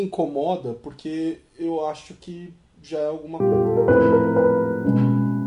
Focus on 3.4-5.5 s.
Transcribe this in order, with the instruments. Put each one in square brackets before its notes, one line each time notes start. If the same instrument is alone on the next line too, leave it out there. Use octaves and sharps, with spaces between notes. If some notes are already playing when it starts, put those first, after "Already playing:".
Already playing: [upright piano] A#2 G3 B3 F4 G4
G4
A4
A#4
A2 F3 A3 C4 B4
A#4
B4
B2 G#3 C#4